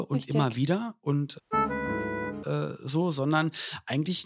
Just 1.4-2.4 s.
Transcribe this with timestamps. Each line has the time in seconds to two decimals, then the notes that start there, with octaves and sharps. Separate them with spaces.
1.52 D2 C#3 G#3 A4
1.69 B4
1.86 G#2 F#3 A3 E4
2.22 D3 G#3